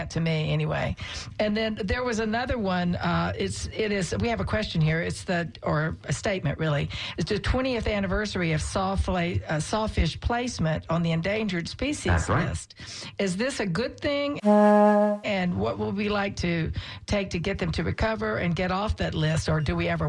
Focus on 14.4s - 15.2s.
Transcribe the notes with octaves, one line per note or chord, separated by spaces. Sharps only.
G#3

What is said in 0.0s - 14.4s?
That to me anyway. And then there was another one. Uh, it's it is. We have a question here. It's the or a statement really. It's the 20th anniversary of sawfla- uh, sawfish placement on the endangered species That's right. list. Is this a good thing?